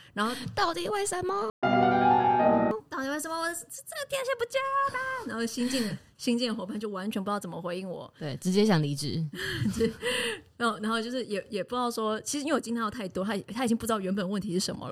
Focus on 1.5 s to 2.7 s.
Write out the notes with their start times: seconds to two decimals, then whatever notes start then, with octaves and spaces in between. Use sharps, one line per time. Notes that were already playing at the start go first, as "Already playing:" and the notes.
1.63 B2 G3 B3 F5
1.73 F5
1.82 F#5
1.91 G5
2.01 G#5
2.11 A5
2.20 G#5
2.29 G5
2.39 C2 B2 F#3 A#3 D#5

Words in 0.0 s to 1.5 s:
然后到底为什么？